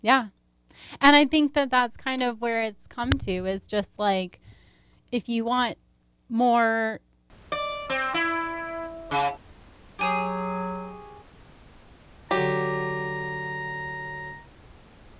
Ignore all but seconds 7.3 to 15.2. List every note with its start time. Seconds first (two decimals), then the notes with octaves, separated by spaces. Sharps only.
7.52 D5
7.90 C4
8.14 E4
9.11 C#3
9.99 F#3 G4 G#4 C#5
12.31 D3 F#3 G4 A#5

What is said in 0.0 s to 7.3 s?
Yeah. And I think that that's kind of where it's come to is just like if you want more